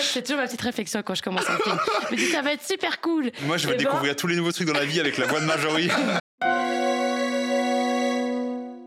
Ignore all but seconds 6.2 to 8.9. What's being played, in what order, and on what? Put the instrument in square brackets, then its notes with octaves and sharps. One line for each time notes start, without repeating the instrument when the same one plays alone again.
[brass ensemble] B3 [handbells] F4 C5 F5 [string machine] C#5 B6 [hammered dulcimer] F#5